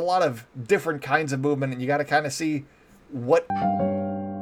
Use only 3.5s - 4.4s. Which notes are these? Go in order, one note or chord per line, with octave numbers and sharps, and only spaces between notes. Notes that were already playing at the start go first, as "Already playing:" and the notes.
Already playing: G2 G5
G2 F5
G2 C#5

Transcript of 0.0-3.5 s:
a lot of different kinds of movement and you got to kind of see what